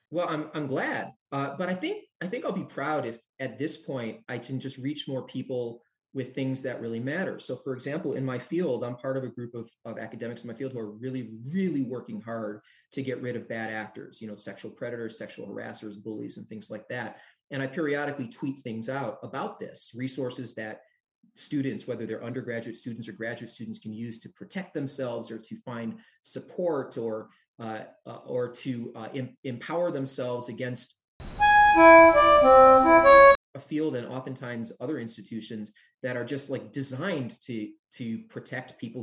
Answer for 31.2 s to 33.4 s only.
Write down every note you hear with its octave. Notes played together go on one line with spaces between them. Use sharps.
G#5
E4
D5
C4
E4
C#5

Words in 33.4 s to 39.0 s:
a field and oftentimes other institutions that are just like designed to to protect people